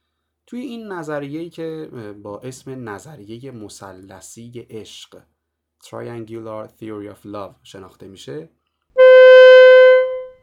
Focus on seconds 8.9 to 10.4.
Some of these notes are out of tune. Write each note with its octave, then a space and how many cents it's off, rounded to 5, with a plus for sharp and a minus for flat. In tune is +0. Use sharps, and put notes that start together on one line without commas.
C5 -35